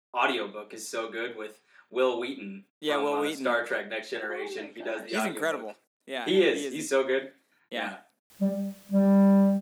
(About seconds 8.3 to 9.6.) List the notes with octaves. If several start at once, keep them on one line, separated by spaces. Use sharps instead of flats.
G3
G3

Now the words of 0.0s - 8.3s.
audiobook is so good with Wil Wheaton. Yeah, from, Wil uh, Wheaton. Star Trek Next Generation. Oh he does the. He's audiobook. incredible. Yeah. He is. He's so good. yeah.